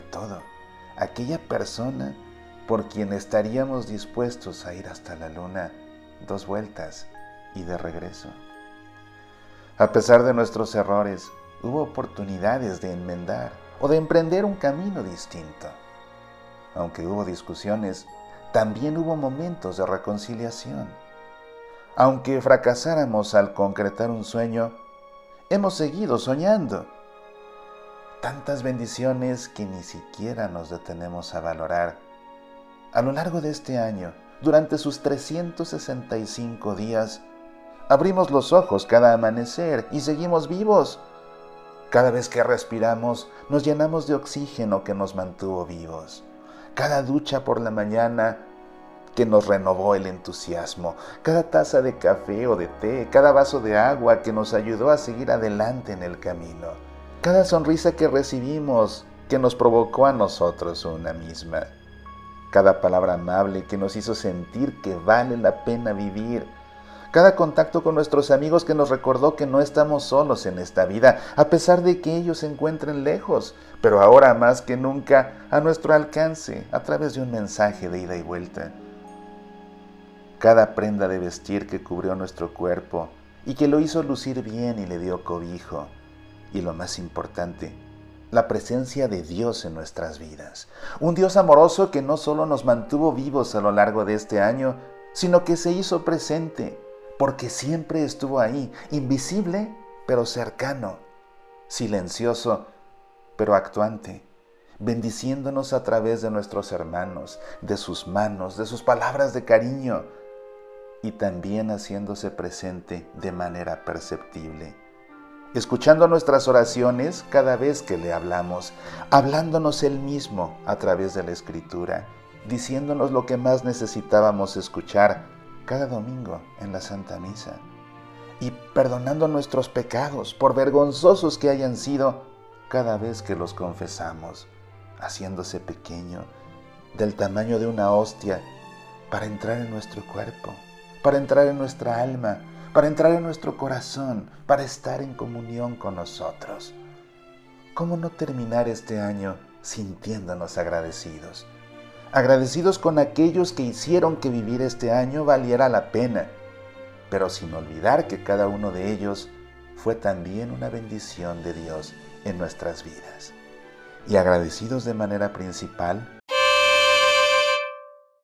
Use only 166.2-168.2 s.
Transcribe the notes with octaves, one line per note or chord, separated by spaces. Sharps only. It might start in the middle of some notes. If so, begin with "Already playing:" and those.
C5 D5